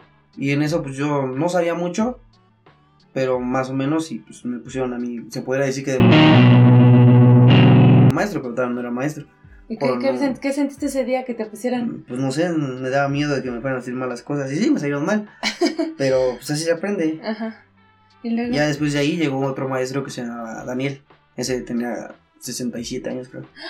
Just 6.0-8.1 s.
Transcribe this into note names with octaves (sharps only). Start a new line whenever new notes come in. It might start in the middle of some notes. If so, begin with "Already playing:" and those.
Already playing: A#2 F#3
D#3 D#4
B2 B3
D3 F#3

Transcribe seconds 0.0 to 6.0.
Y en eso pues yo no sabía mucho, pero más o menos y pues me pusieron a mí, se podría decir que de